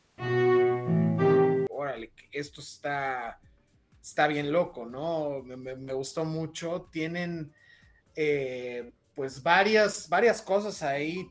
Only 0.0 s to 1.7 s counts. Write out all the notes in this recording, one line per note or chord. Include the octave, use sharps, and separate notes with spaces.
B2 F#4
B2
A2 E3
C3 D#3 G4